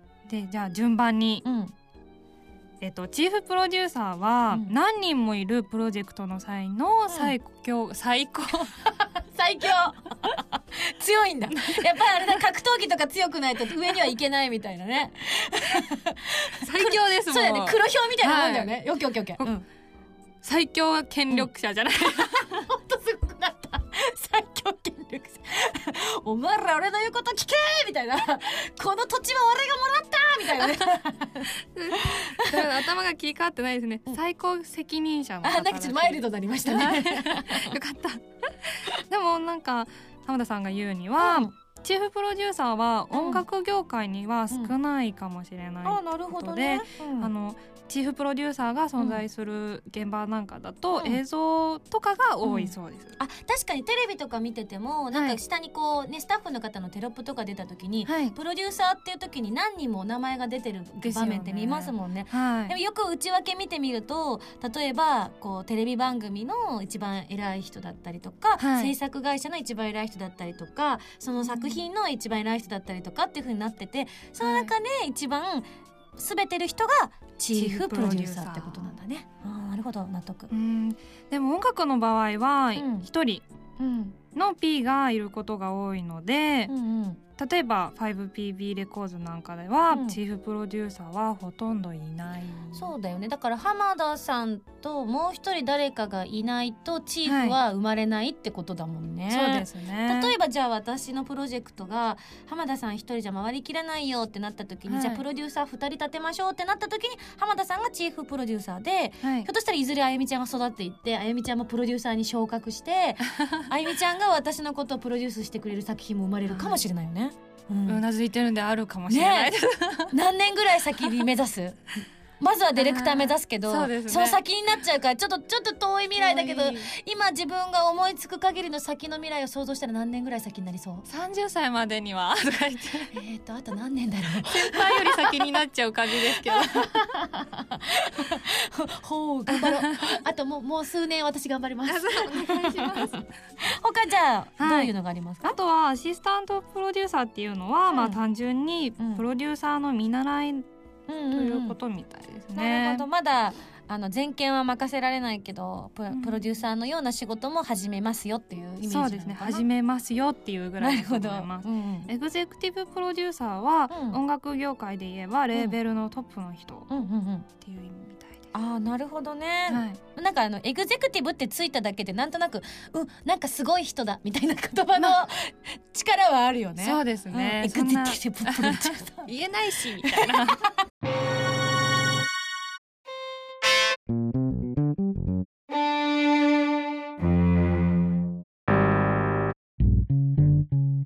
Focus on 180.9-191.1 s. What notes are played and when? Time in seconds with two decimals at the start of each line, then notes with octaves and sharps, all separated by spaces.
181.03 A#2 C#3 C5 C#6 F#6 A#6
183.06 C5
183.63 A3 C5
184.09 A#2
184.34 C3
184.51 B1
184.62 B2
184.77 D3
184.98 G3
185.16 F1
185.27 F#2
185.72 D4
187.20 F2
188.68 G#1 G3
189.80 A#1 G2
190.10 C#3
190.37 F#1 D3
190.72 C#3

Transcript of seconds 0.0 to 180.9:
でじゃあ順番に、うん。えっと、チーフプロデューサーはうん何人もいるプロジェクトの際の 最強、最高最強強いんだ。やっぱりあれだ、格闘技とか強くないと上にはいけないみたいなね。最強ですもんそうだよね。黒豹みたいなもんだよね。オッケーオッケーオッケー。うん。最強権力者じゃない、ほんとすごくなった。最強権力者。お前ら俺の言うこと聞けみたいな。この土地は俺がもらったみたいなね。頭が切り替わってないですね、最高責任者の方あ、なんかちょっとマイルドになりましたね。よかった。でもなんか浜田さんが言うには、うんチーフプロデューサーは音楽業界には少ないかもしれない。あ、なるほどね。うんあのチーフプロデューサーが存在する現場なんかだと、うん映像とかが多いそうです。あ、確かにテレビとか見てても、なんか下にこう、ね、スタッフの方のテロップとか出た時に、はいプロデューサーっていう時に何人もお名前が出てる場面って見ますもんね。はい。でもよく内訳見てみると、例えば、こう、テレビ番組の一番偉い人だったりとか、はい制作会社の一番偉い人だったりとか、その作品の一番偉い人だったりとかっていう風になってて、その中で一番全てる人がチーフプロデューサーってことなんだね。ああ、なるほど、納得う。んでも音楽の場合はうん一人うん。の P がいることが多いので、うんうん。例えば 5PB レコーズなんかでは、うんチーフプロデューサーはほとんどいない。そうだよね。だから浜田さんともう一人誰かがいないとチーフは生まれないってことだもんね。そうですね。例えばじゃあ私のプロジェクトが浜田さん一人じゃ回りきらないよってなった時に、はいじゃあプロデューサー二人立てましょうってなった時に浜田さんがチーフプロデューサーで、はいひょっとしたらいずれあゆみちゃんが育っていって、あゆみちゃんもプロデューサーに昇格して、あゆみちゃんが私のことをプロデュースしてくれる作品も生まれるかもしれないよね。うなずいてるんであるかもしれない。です。何年ぐらい先に目指す？まずはディレクター目指すけど、そうですね。その先になっちゃうから、ちょっと、ちょっと遠い未来だけど 今自分が思いつく限りの先の未来を想像したら何年ぐらい先になりそう？30歳までには とか言って。えーと、あと何年だろう？先輩より先になっちゃう感じですけど。ほう、頑張ろう。あともう、もう数年私頑張ります。お願いします。他じゃあ、はい。どういうのがありますか？あとはアシスタントプロデューサーっていうのは、うん。まあ単純にうん。プロデューサーの見習いうんとうんいうことみたいですね。なるほど。まだ、あの、全権は任せられないけど、プロデューサーのような仕事も始めますよっていうイメージそうですね始めますよっていうぐらだとないるほど。思います。うんうんエグゼクティブプロデューサーは、うん音楽業界で言えばレーベルのトップの人っ。ていう意味。ああ、なるほどね。はい、なんかあの、エグゼクティブってついただけで、なんとなく、うん、なんかすごい人だ、みたいな言葉の力はあるよね。そうですうんね。エグゼクティブプロデューサー。言えないしみたいな